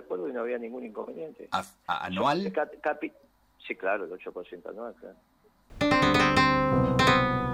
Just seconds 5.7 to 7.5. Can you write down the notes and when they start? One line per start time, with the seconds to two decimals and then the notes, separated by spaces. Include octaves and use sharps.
5.81 D4
5.91 C4
6.01 D2 D3 G3 B3
6.14 B3
6.20 C4
6.36 C4
6.71 C2 B2 F#3 B3
6.99 C4
7.07 B3